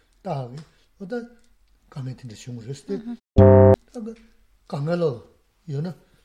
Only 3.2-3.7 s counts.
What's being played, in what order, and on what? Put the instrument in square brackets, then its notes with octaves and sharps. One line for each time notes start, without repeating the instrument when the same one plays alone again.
[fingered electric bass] G2 [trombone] C3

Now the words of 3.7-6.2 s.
다가 강가로 요나